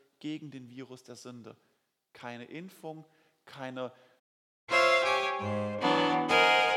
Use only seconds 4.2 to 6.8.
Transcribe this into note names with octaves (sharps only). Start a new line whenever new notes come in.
F4 C5 C#5 E5 F5
G4 C#5 G#5
G#2 C5
E3 F#3 B3 D4
A#4 C5 D#5 F#5 G#5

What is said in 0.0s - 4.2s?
gegen den Virus der Sünde. Keine Impfung, keine,